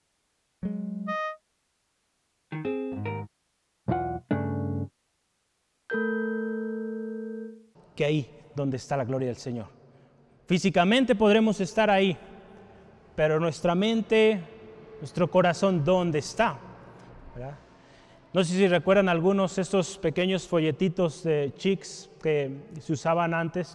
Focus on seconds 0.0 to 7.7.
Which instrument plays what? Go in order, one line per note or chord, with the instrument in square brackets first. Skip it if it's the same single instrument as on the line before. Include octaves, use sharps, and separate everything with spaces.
[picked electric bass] F#3 G#3
[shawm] D#5
[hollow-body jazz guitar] D#3
[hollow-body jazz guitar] C4 [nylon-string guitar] G#4
[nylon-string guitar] F2 G#2
[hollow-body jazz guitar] D#2 A#4
B1 E2 E3 F4 F#5
G2 C#3 A3 D4
[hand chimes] A3 A4 A#4 G6